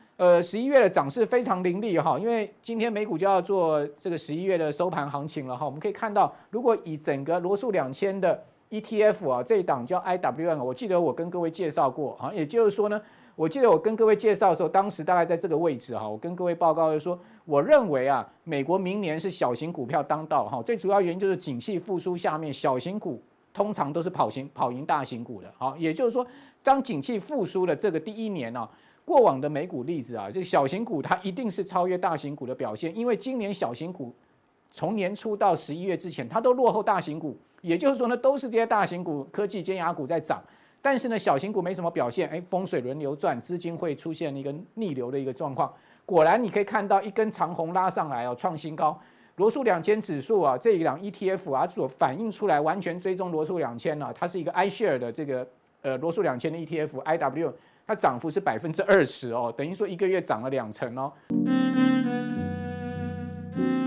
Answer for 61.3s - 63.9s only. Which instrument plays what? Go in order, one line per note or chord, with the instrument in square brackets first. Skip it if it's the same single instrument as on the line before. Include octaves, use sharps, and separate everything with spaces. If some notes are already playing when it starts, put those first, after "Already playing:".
Already playing: [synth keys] D3 F#3 A#3 D4
[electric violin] C4
[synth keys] D3 F#3 A#3 D4 [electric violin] C4
[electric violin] B3
[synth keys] F#2 D#3 F#3 A3 [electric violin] B3
[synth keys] F#2 D#3 F#3 A3
[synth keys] D3 F3 A#3 D4 F#4 [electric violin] C4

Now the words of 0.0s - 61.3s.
呃十一月的涨势非常凌厉哈，因为今天美股就要做这个十一月的收盘行情了哈。我们可以看到，如果以整个罗素两千的 ETF 啊，这一档叫 IWM，我记得我跟各位介绍过，啊，也就是说呢，我记得我跟各位介绍的时候，当时大概在这个位置哈，我跟各位报告就是说，我认为啊，美国明年是小型股票当道哈，最主要原因就是景气复苏下面，小型股通常都是跑赢跑赢大型股的，好，也就是说，当景气复苏的这个第一年呢，过往的美股例子啊，这个小型股它一定是超越大型股的表现，因为今年小型股从年初到十一月之前，它都落后大型股。也就是说呢，都是这些大型股、科技尖牙股在涨，但是呢，小型股没什么表现。哎，风水轮流转，资金会出现一个逆流的一个状况。果然，你可以看到一根长红拉上来哦，创新高。罗素两千指数啊，这一档 ETF 啊，所反映出来完全追踪罗素两千啊，它是一个 iShare 的这个 呃罗素两千的 ETF，IW，它涨幅是百分之二十哦，等于说一个月涨了两成哦。